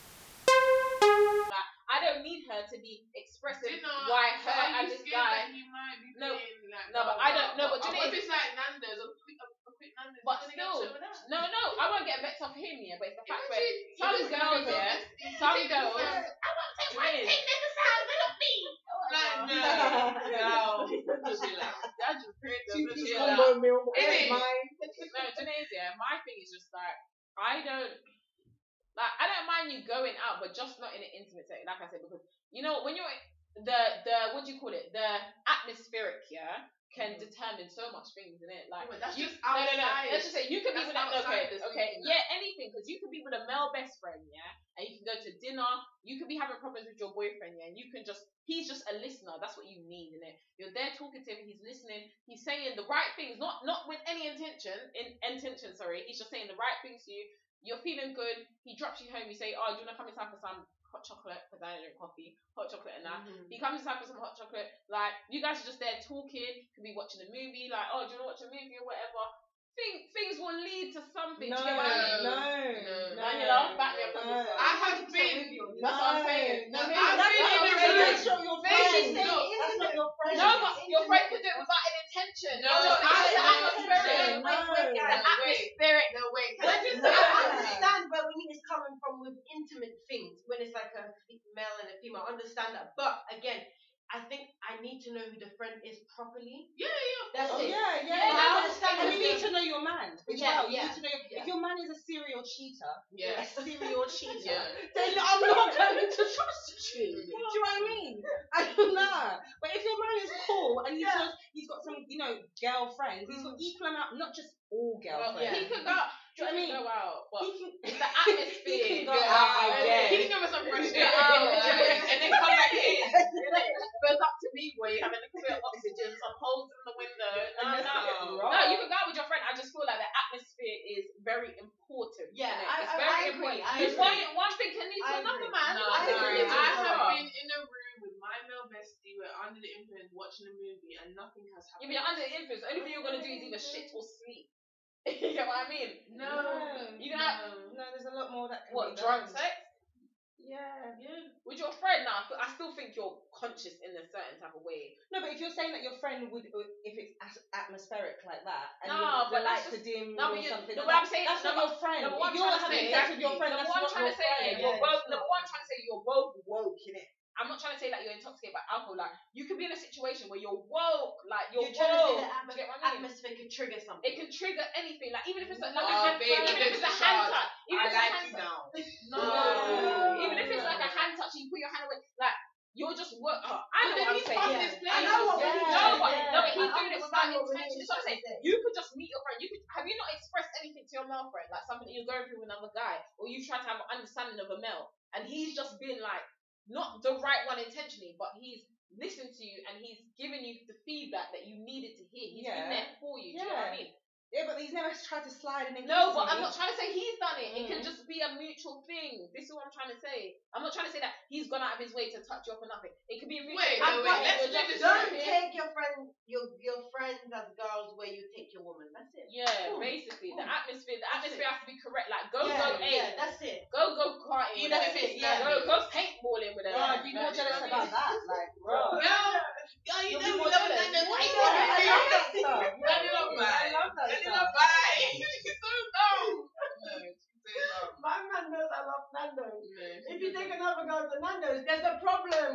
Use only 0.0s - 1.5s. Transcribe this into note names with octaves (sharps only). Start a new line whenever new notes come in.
C5
G#4